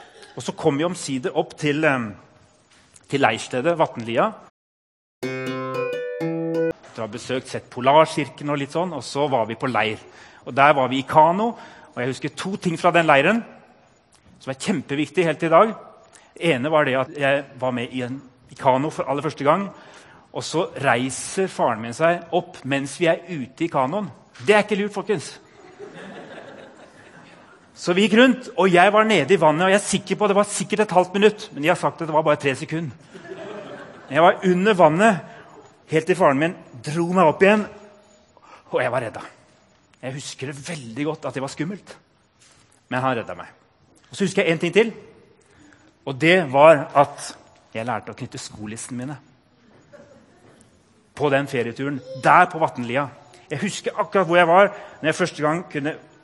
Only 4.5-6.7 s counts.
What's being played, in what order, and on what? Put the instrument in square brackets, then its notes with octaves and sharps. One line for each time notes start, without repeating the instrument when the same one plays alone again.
[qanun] C3
C4
B4
D5
E3
B4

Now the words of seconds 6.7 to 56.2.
Etter å besøkt, sett Polarkirken og litt sånn, og så var vi på leir. Og Der var vi i kano. Og jeg husker to ting fra den leiren som er kjempeviktig helt til i dag. Det ene var det at jeg var med i en kano for aller første gang. Og så reiser faren min seg opp mens vi er ute i kanoen. Det er ikke lurt, folkens. Så vi gikk rundt, og jeg var nede i vannet. og jeg er sikker på Det var sikkert et halvt minutt, men de har sagt at det var bare tre sekunder. Jeg var under vannet helt til faren min dro meg opp igjen, og jeg var redda. Jeg husker det veldig godt at det var skummelt, men han redda meg. Og Så husker jeg en ting til, og det var at jeg lærte å knytte skolissene mine på den ferieturen der på Vatnlia. Jeg husker akkurat hvor jeg var når jeg første gang kunne